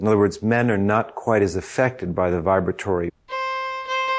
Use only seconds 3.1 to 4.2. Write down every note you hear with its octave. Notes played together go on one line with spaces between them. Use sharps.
C5
C5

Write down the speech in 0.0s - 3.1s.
In other words, men are not quite as affected by the vibratory